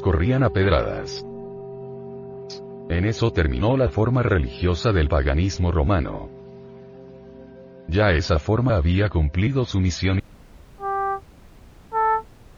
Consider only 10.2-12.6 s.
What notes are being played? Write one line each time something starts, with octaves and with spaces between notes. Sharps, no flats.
G4
A4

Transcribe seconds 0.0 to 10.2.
corrían a pedradas. En eso terminó la forma religiosa del paganismo romano. Ya esa forma había cumplido su misión